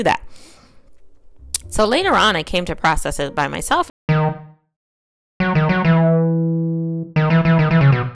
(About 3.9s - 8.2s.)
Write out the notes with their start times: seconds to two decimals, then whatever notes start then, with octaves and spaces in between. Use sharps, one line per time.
4.09 D#3
5.40 F#3
5.55 D#3
5.69 F#3
5.85 E3
7.16 D#3
7.30 E3
7.45 E3
7.59 D#3
7.71 E3
7.81 C#3
7.92 B2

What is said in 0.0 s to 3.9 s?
that. So later on, I came to process it by myself